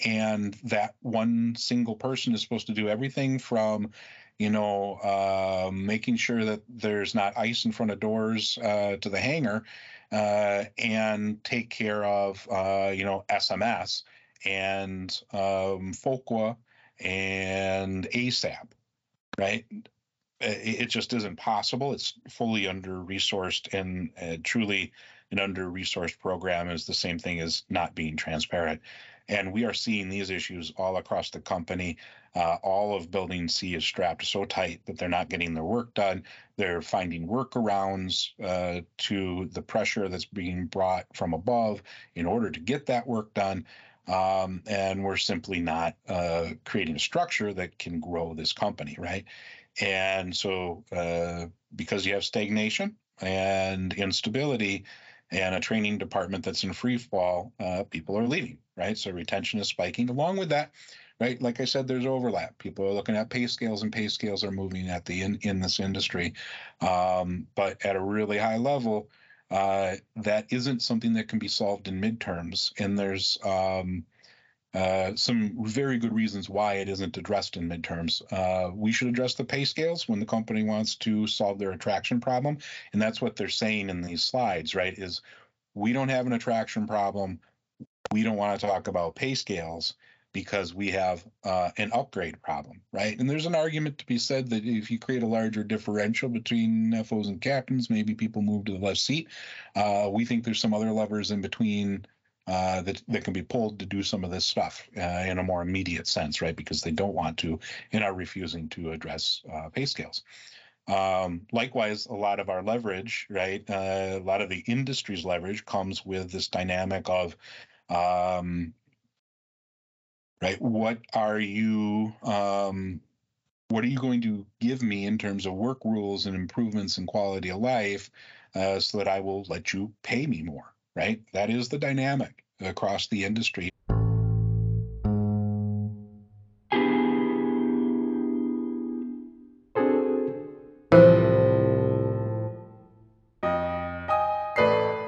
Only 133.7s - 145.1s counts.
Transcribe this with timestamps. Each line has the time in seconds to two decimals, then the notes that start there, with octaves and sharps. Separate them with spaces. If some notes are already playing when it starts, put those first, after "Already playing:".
133.90 A1
135.05 G#2
136.72 B3 D4 E4 G4 G#4 G#5
139.75 C4 D4 F#4 G#4 A4 C5
140.92 C2 A2 E3 F3 A#4 C5
143.43 F2 D#5
144.08 D#5 G5 G#5 D#6
144.56 A1 A3 B4 D5 D#6 C7